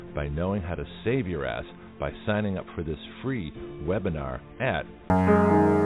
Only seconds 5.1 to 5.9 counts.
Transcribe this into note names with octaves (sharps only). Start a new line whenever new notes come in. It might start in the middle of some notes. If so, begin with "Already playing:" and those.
Already playing: F#2
G#3
D#3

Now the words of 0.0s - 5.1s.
by knowing how to save your ass by signing up for this free webinar at